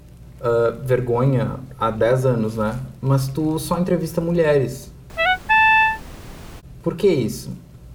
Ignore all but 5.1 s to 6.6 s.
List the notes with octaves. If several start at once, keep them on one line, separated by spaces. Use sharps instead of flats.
E5
F#5
A5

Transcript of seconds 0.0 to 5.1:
ah, vergonha há 10 anos, né? Mas tu só entrevista mulheres.